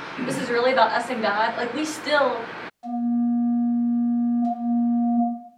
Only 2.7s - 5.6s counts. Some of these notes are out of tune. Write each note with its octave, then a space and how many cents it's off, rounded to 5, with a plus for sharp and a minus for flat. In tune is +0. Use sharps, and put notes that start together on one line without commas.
A#3 +40
A#3 +30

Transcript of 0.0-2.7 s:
this is really about us and God, like we still